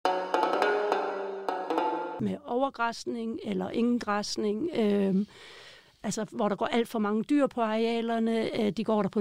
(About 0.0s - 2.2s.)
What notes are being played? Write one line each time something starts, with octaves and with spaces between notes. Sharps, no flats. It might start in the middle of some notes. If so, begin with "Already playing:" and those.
F#3
F3
F#3
G3
G#3
G3
F#3
E3
F3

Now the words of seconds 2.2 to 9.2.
med overgræsning eller ingen græsning. Øh, altså, hvor der går alt for mange dyr på arealerne, øh, de går der på